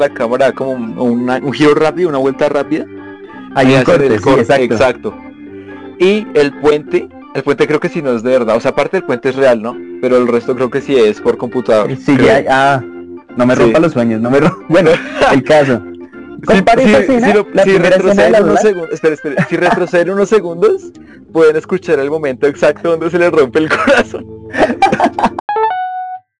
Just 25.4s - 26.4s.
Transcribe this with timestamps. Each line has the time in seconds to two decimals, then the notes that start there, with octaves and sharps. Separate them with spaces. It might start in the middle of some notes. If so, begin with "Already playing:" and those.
25.49 G#5
25.56 A4
25.63 A5
25.70 F#5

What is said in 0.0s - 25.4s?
la cámara da como un, una- un giro rápido, una vuelta rápida, Hay ahí un corte, el sí, corte, exacto. exacto. Y el puente, el puente creo que sí no es de verdad, o sea, aparte del puente es real, ¿no? Pero el resto creo que sí es por computador. Sí, creo. ya, ah, no me Sí. rompa los sueños, no me rompa. Bueno, el caso. Compare si, esa escena, lo- la la unos segundos, espera, espera, si retroceden unos segundos, pueden escuchar el momento exacto donde se les rompe el corazón.